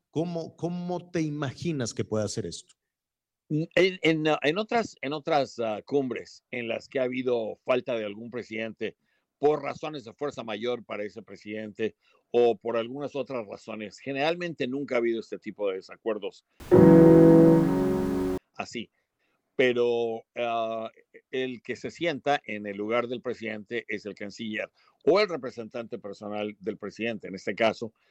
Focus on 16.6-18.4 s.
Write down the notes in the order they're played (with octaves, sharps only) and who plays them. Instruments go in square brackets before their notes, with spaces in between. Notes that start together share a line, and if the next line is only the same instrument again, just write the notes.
[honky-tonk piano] C#2 C#3 F#3 [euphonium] E3